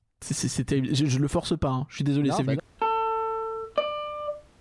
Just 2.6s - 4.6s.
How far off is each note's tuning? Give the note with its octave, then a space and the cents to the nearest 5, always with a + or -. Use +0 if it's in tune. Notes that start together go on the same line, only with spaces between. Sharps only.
A4 +25
D5 +25